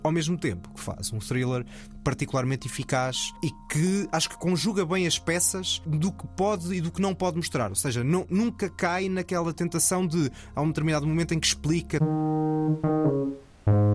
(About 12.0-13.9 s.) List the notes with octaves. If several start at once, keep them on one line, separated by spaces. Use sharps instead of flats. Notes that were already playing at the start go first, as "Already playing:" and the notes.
Already playing: D#3
D#3
C#3
G#2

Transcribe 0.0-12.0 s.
Ao mesmo tempo que faz um thriller particularmente eficaz e que acho que conjuga bem as peças do que pode e do que não pode mostrar. Ou seja, não, nunca cai naquela tentação de, há um determinado momento em que explica